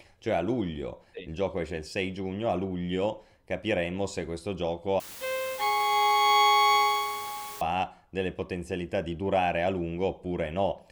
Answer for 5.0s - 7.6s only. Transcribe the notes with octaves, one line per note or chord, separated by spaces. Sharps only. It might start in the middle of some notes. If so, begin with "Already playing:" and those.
C5
G#4 C#6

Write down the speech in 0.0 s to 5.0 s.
Cioè a luglio, il gioco esce il 6 giugno, a luglio capiremo se questo gioco